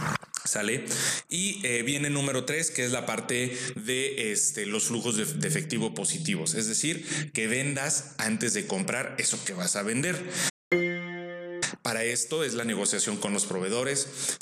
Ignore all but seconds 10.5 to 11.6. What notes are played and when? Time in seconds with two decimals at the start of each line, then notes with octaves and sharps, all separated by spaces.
10.72 F3 C7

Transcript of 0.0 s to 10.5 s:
¿Sale? Y eh, viene número tres, que es la parte de este, los flujos de, efectivo positivos, es decir, que vendas antes de comprar eso que vas a vender.